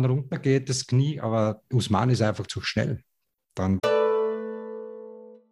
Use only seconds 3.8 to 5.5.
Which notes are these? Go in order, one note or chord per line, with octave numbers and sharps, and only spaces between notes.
A3 B4 D5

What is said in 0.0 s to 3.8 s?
runtergeht, das Knie, aber Usman ist einfach zu schnell. Dann